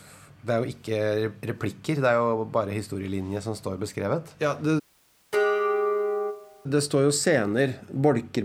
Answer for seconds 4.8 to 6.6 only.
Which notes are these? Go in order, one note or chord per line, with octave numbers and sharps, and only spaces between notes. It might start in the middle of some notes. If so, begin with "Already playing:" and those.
G#3 G4